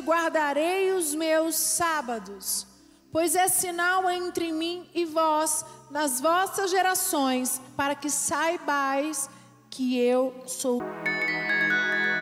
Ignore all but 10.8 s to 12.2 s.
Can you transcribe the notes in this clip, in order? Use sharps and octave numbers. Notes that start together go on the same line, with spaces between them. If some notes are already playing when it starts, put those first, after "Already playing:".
Already playing: E3 G#3 D#4 F#4
A6 C#7
C#7
B6
G#6
G#6
F#6
A6
A6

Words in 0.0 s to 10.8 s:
guardarei os meus sábados, pois é sinal entre mim e vós nas vossas gerações, para que saibais que eu sou